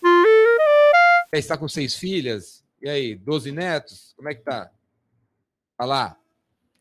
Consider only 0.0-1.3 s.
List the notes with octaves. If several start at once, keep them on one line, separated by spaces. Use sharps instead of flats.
F4
A4
A#4
D#5
D5
F5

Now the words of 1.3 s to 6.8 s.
aí está com seis filhas, e aí, 12 netos, como é que tá? Fala.